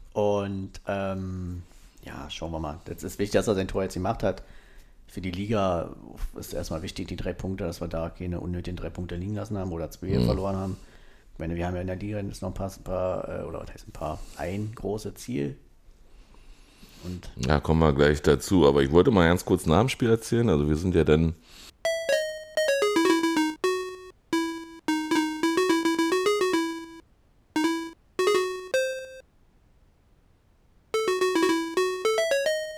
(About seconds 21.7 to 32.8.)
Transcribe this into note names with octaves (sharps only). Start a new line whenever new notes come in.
E5
C#5
D#5
D#5
C#5
G#4
E4
F#4
E4
E4
D#4
F#4
E4
D#4
E4
D#4
E4
F#4
E4
E4
E4
F#4
G#4
F#4
E4
D#4
E4
F#4
G#4
F#4
C5
A4
F#4
F#4
E4
F#4
E4
F#4
A4
E5
C#5
D#5